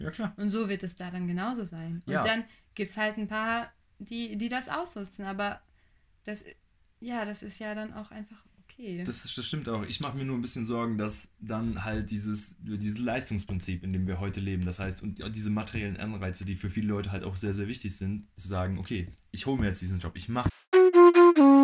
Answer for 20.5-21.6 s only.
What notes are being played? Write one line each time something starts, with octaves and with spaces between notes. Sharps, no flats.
F#4
F4
F4
D#4
C#4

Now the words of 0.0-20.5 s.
ja, klar. Und so wird es da dann genauso sein. Und Ja. dann gibt es halt ein paar, die, die das ausnutzen. Aber das, ja, das ist ja dann auch einfach okay. Das, das stimmt auch. Ich mache mir nur ein bisschen Sorgen, dass dann halt dieses, dieses Leistungsprinzip, in dem wir heute leben, das heißt, und diese materiellen Anreize, die für viele Leute halt auch sehr, sehr wichtig sind, zu sagen, okay, ich hole mir jetzt diesen Job, ich mache